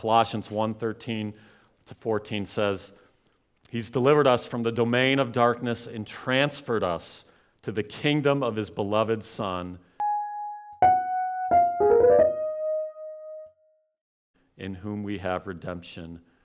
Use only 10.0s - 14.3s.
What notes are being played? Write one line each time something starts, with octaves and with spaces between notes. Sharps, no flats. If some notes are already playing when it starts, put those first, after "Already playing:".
Already playing: G#5
F#5
F5
G#4
A#4
B4
D5
D#5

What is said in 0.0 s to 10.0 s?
Colossians 1 13 to 14 says, He's delivered us from the domain of darkness and transferred us to the kingdom of His beloved Son,